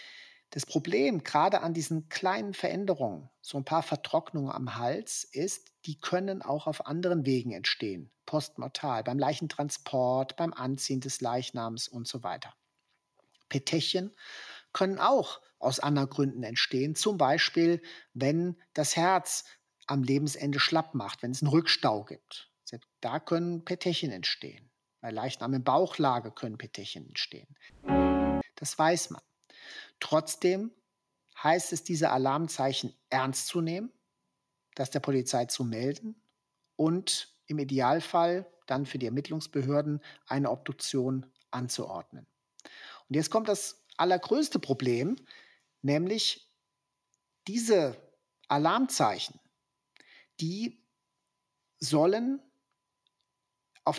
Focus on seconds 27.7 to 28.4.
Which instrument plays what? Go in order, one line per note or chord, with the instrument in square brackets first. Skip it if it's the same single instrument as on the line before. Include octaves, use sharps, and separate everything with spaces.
[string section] D2 D3 F#3 A3 [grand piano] C#4